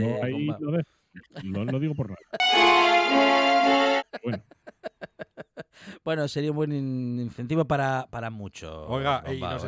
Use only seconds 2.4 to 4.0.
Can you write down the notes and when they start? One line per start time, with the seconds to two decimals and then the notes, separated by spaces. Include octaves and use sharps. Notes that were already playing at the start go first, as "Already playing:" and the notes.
Already playing: F#5
2.50 A3 F4 G#4
2.78 F5
3.07 A3 C#4 F4
3.63 C#4 F#4 A4